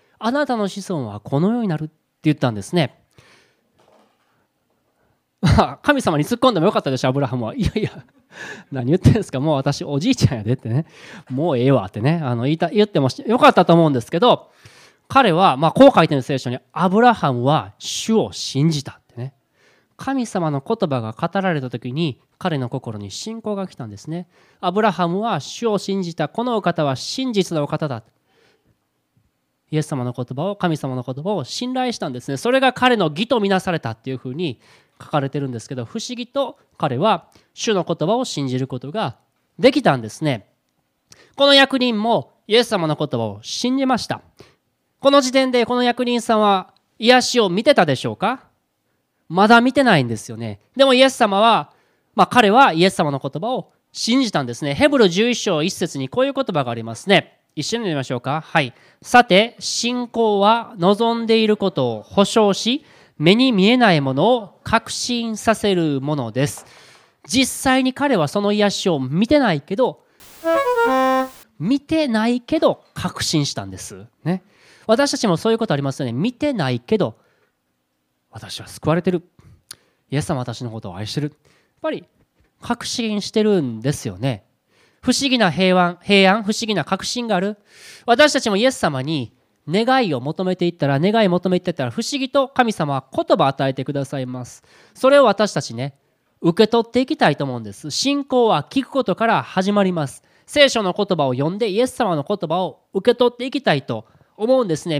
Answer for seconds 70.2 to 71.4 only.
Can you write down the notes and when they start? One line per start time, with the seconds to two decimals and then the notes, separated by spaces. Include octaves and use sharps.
70.45 E4
70.55 C#5
70.65 B4
70.76 A#4
70.86 C4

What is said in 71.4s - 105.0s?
見てないけど確信したんです。ね。私たちもそういうことありますよね。見てないけど、私は救われてる。イエス様私のことを愛してる。やっぱり確信してるんですよね。不思議な平安、平安、不思議な確信がある。私たちもイエス様に願いを求めていったら、願い求めていったら、不思議と神様は言葉を与えてくださいます。それを私たちね、受け取っていきたいと思うんです。信仰は聞くことから始まります。聖書の言葉を読んで、イエス様の言葉を受け取っていきたいと思うんですね。